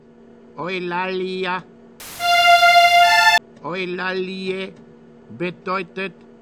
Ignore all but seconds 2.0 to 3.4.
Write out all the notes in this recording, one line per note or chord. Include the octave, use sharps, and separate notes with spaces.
F5
A5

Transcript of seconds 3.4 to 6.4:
Eulalie, bedeutet